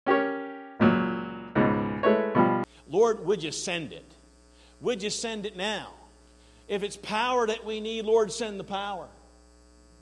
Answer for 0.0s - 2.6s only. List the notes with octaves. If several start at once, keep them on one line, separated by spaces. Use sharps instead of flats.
C#4 G4 A#4 C#5
C#2 A#2 F#3
C#2 G#2 B2
G#3 A3 E4 B4 C#5
B2 F3 G3